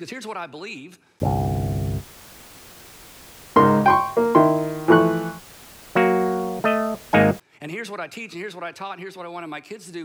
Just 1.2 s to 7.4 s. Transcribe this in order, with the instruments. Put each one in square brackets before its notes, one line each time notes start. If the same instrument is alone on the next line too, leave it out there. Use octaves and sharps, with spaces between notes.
[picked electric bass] G1 C2
[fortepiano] C#2 G#2 A#4 C6
G5 C6 C#6
A#3
D#3 E4 C6
E3 F3 A3 C#6 F#6
[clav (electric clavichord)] F#3 A#3 F#4
A3 D#5
G#1 G#3 A#3 D#4 G#5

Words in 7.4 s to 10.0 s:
and here's what I teach, and here's what I taught, and here's what I wanted my kids to do.